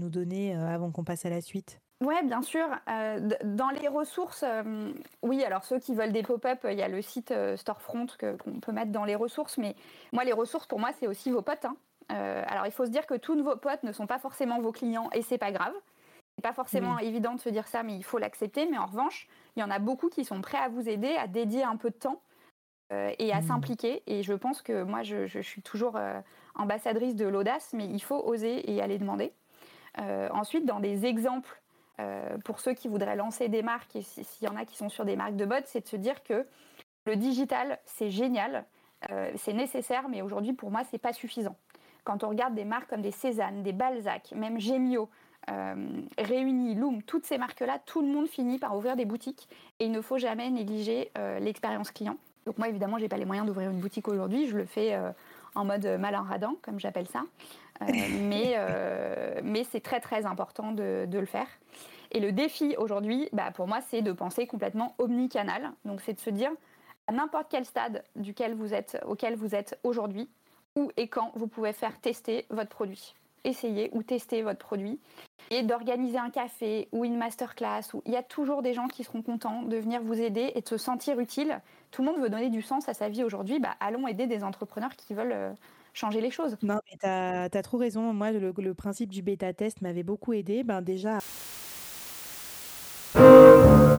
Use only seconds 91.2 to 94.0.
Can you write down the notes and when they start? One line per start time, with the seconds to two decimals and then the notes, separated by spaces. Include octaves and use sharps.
93.15 D#3 C4
93.60 D2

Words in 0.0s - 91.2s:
nous donner euh, avant qu'on passe à la suite? Oui, bien sûr. Euh, dans les ressources, euh, oui, alors ceux qui veulent des pop-up, il y a le site Storefront qu'on peut mettre dans les ressources. Mais moi, les ressources, pour moi, c'est aussi vos potes. Hein. alors, il faut se dire que tous vos potes ne sont pas forcément vos clients et c'est pas grave. C'est pas forcément évident de se dire ça, mais il faut l'accepter. Mais en revanche, il y en a beaucoup qui sont prêts à vous aider, à dédier un peu de temps euh, et à mmh. s'impliquer. Et je pense que moi, je, suis toujours euh, ambassadrice de l'audace, mais il faut oser et aller demander. Euh, ensuite, dans des exemples, pour ceux qui voudraient lancer des marques, et s'il y en a qui sont sur des marques de mode, c'est de se dire que le digital, c'est génial, c'est nécessaire, mais aujourd'hui, pour moi, c'est pas suffisant. Quand on regarde des marques comme des Cézanne, des Balzac, même Gemio, euh, Réunis, Loom, toutes ces marques-là, tout le monde finit par ouvrir des boutiques et il ne faut jamais négliger euh, l'expérience client. Donc moi, évidemment, j'ai pas les moyens d'ouvrir une boutique aujourd'hui. Je le fais euh, en mode malin radin, comme j'appelle ça. mais mais c'est très très important de, le faire. Et le défi aujourd'hui, bah, pour moi, c'est de penser complètement omnicanal. Donc c'est de se dire à n'importe quel stade duquel vous êtes, auquel vous êtes aujourd'hui, où et quand vous pouvez faire tester votre produit essayer ou tester votre produit et d'organiser un café ou une masterclass où il y a toujours des gens qui seront contents de venir vous aider et de se sentir utile. Tout le monde veut donner du sens à sa vie aujourd'hui. Bah, allons aider des entrepreneurs qui veulent euh, changer les choses. Non, mais tu as, trop raison. Moi, le, principe du bêta-test m'avait beaucoup aidé. Ben, déjà,